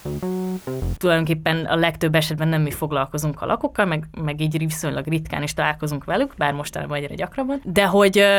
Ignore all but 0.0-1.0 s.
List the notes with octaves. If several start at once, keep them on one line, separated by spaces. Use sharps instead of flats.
D2
F#3
C3
F1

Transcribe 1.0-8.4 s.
tulajdonképpen a legtöbb esetben nem mi foglalkozunk a lakokkal, meg, meg így viszonylag ritkán is találkozunk velük, bár mostanában egyre gyakrabban, de hogy,